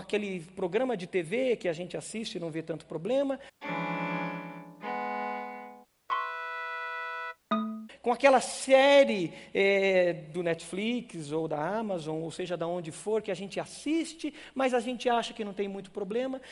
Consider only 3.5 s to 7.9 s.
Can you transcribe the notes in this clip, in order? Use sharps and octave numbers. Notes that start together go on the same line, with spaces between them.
E3 F3 G#3 C#4 D4
G#3 B3
B4 E5 C6 C#6
A3 D#6